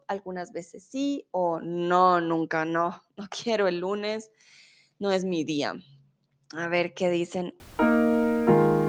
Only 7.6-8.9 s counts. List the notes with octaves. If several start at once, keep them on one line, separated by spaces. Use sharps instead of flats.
A#3 D#4 A#4
D#3 G#3 F4 A#4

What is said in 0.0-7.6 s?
algunas veces sí o no, nunca, no, no quiero el lunes, no es mi día. A ver qué dicen